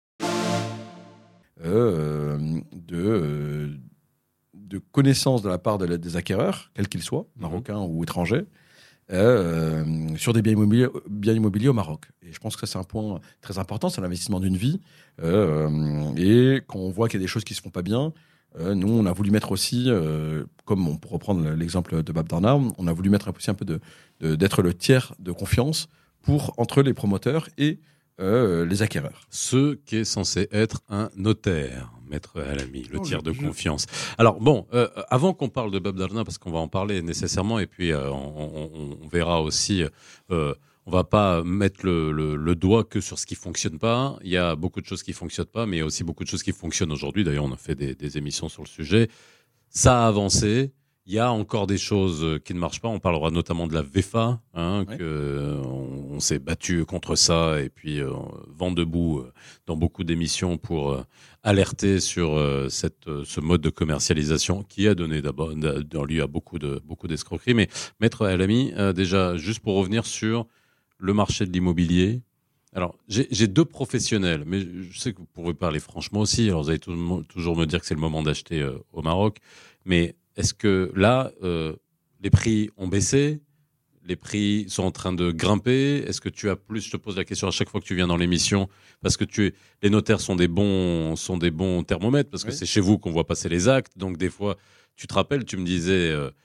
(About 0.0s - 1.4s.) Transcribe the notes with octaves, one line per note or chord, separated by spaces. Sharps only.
A2 F3 A3 D4 F4